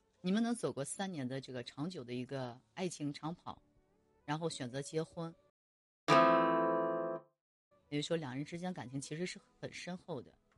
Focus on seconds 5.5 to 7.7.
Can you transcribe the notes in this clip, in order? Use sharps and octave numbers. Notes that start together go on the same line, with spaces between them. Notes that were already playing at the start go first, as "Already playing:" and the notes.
E3 F3 A3 C4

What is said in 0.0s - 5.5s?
你们能走过三年的这个长久的一个爱情长跑，然后选择结婚，